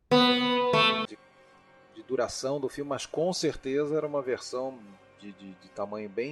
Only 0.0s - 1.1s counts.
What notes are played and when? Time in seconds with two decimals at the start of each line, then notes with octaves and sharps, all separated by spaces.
0.11 B3
0.73 A3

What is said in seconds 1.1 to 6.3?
de, de duração do filme, mas com certeza era uma versão de, de, de tamanho bem